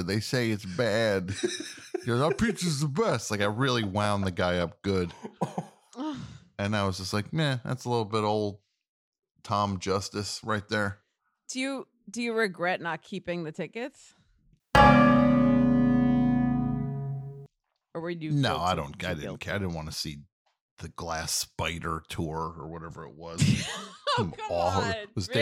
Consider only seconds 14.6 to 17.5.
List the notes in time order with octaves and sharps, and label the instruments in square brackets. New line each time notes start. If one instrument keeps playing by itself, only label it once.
[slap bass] A1 G#3 [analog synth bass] C#3 [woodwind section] B3 [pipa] C#4 D5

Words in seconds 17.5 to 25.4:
Or were you No, I don't. I didn't guilty? care. I didn't want to see the Glass Spider tour or whatever it was. Oh, on. It was Really?